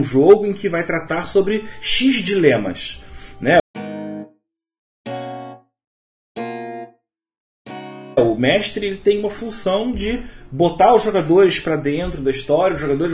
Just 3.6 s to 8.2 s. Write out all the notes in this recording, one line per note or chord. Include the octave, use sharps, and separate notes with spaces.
G#2 D#3 G#3 B3 D#4
B2 A#3 C#4 F#4
B2 A#3 F4
C#3 G#3 D#4 F#4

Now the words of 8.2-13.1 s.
O mestre ele tem uma função de botar os jogadores para dentro da história, os jogadores